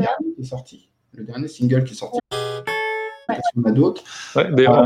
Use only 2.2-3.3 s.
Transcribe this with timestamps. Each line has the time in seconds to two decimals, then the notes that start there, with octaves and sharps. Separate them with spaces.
2.32 B2 G4 G#4
2.67 A4 C#5